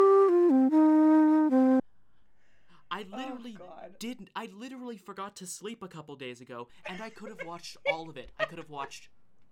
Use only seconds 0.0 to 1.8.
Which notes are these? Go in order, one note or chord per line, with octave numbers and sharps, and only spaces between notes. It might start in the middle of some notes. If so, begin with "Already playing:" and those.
Already playing: G4
F4
C4
D#4
C4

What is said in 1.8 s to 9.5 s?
I literally oh, God. didn't. I literally forgot to sleep a couple days ago, and I could have watched all of it. I could have watched